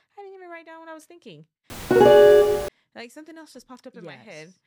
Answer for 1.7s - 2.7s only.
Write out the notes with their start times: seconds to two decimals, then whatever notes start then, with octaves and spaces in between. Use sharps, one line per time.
1.91 F#4
1.96 A#4
2.00 G#4
2.05 D5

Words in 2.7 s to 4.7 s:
Like something else just popped up in my head.